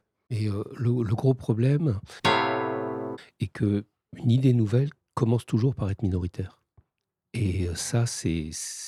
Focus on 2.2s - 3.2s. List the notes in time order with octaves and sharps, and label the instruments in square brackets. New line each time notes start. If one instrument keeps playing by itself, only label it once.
[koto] A2 C3 A3 B3 C#5 F5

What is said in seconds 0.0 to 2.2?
Et le, le, gros problème